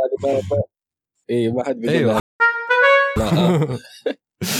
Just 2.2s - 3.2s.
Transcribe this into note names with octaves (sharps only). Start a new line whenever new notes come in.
A#4
B4
C#5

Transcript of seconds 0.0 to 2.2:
ما- ما- اي ما حد أيوه.